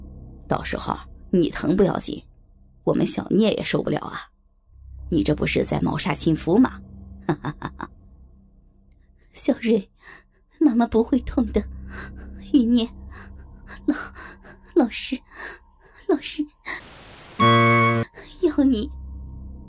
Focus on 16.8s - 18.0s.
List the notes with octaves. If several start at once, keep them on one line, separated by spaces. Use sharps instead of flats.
A#2 C#6